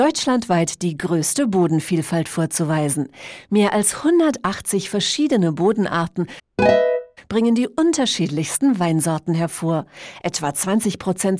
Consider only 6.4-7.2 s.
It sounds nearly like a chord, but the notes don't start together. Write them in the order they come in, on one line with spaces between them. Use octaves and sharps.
B4 G#5 D#5 E5